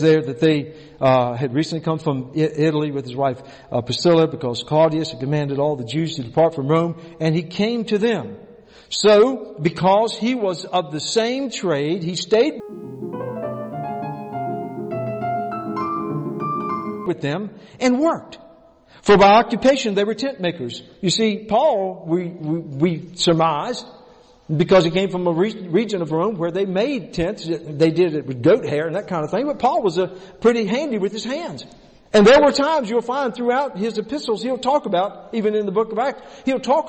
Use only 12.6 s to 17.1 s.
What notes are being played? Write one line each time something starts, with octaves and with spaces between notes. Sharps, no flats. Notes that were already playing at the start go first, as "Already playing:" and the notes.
Already playing: G#4
F3 G#3
C3
F3 G#3
B2 B4
C5
A3 B4
E5
B2 D5
A3
D3 F5
G#5
G#3 F5
D3 G#5
G#3
C3 F5
F3 G#3
C3
F3 G#3
B2 E5
G#3 E5
B2 F5
G#3
A2 E6
E3 G#3
C6
A2 D6
E3 G#3
D3
F3 G#3
D3 D6
F3 G#3 D6
A2 C6
G#3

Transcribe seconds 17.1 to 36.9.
with them and worked. For by occupation they were tent makers. You see, Paul, we, we, we surmised, because he came from a re- region of Rome where they made tents, they did it with goat hair and that kind of thing, but Paul was a pretty handy with his hands. And there were times you'll find throughout his epistles, he'll talk about, even in the book of Acts, he'll talk